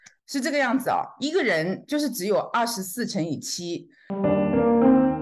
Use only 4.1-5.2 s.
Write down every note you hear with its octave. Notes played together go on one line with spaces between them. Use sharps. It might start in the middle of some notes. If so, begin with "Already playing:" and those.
Already playing: G3
D#2 D4
D#2 A#3
D#3 C4